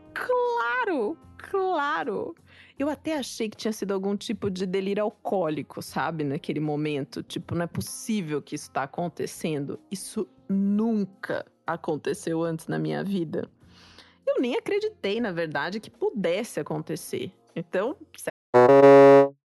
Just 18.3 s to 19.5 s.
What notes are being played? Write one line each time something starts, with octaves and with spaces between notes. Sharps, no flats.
B2
C#3
C#3